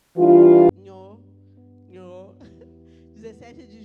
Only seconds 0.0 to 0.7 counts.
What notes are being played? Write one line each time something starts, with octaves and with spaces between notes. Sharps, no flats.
E3 G3 D4 F4